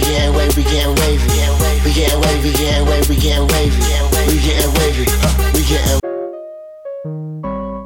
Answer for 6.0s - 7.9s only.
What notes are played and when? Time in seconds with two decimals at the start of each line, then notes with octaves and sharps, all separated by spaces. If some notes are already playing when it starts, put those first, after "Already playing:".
6.03 F4 G4 C#5 D#5 F5
6.33 D#5
6.85 C#5
7.04 D#3
7.43 A1 G3 C4 C#5 B5 C#6